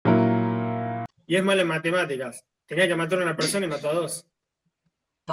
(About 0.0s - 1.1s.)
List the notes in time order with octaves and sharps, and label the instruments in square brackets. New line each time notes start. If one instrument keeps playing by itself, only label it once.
[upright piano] A#2 F#3 A#3 E4 A#4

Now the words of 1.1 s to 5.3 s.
Y es mal en matemáticas. Tenía que matar a una persona y mató a dos.